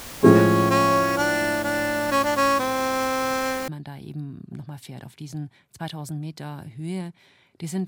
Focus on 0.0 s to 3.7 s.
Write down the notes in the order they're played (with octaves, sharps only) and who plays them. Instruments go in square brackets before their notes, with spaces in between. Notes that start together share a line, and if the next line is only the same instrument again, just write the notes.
[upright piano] A2 F3 G#3 [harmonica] C#4
[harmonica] C#4
D4
D4
C#4
D4
C#4
C4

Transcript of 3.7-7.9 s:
man da eben nochmal fährt, auf diesen 2000 Meter Höhe, die sind